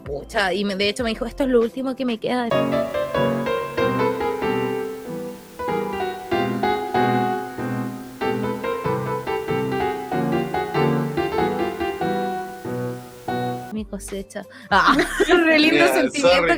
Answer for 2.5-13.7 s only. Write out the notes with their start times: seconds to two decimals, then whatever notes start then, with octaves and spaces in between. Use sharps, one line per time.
2.51 C#3 F#3 A#3 C#4 C#5 D#5
2.72 D5 E5
2.94 C5 D5
3.14 C#3 F#3 A#3 C#4 B4 C#5
3.46 A#4 C5
3.77 B2 G3 C4 A#4 C5
3.99 A4 B4
4.20 G#4 A#4
4.41 B2 G3 C4 G4 A4
5.05 E3 G3 B3
5.59 B4
5.68 E3 G3 B3 G#4 A#4
5.93 G4
6.00 F#4
6.31 B2 G#3 C4 F4 G4
6.63 F#4 G#4
6.94 B2 G#3 C4 F#4 G#4
7.58 B2 G#3 C4
8.21 B2 G#3 C4 G4 A4
8.43 A4 B4
8.64 A#4 C5
8.84 C3 E3 G3 C4 A4 B4
9.06 A4 B4
9.27 G4 A4
9.48 C3 E3 G3 C4 G4 A4
9.72 G4
9.80 F#4 G#4
10.12 D3 F3 A#3 C#4 F#4
10.32 F4 G4
10.54 F#4 G#4
10.74 D3 F3 A#3 C#4 G4 A4
11.17 F4 G4
11.32 A4
11.38 E3 G3 B3 F#4 G#4
11.59 F4 G4
11.80 F4 G4
12.01 E3 G3 B3 F#4
12.65 B2 F#3 B3
13.28 B2 F#3 B3 F#4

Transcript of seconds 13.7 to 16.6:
mi cosecha. Ah, re lindo Yeah, sentimiento sorry.